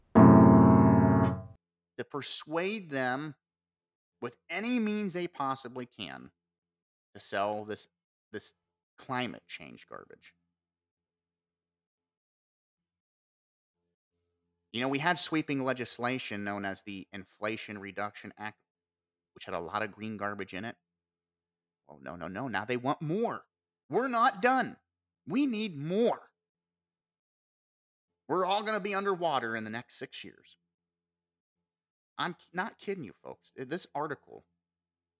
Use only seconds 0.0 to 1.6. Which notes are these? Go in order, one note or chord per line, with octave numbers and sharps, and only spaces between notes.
F#2 A2 C3